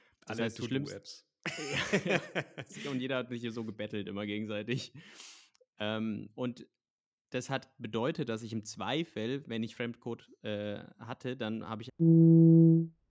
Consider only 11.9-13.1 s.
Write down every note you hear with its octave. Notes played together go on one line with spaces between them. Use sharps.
E3